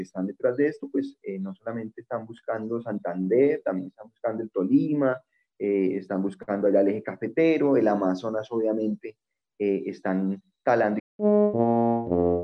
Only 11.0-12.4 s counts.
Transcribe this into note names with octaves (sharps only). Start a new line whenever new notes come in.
G#3
A#2
F2